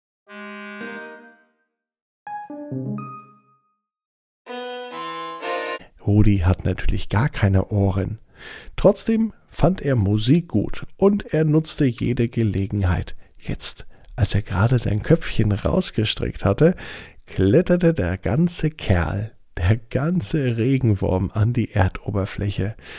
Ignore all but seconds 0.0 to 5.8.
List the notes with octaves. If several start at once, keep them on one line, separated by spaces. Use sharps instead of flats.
G#3 G4
A#3 D#4 G6
G#5
D4
C3
G#3
D#6
B3
E3 C6
D4 D#4 F4 A#4 C5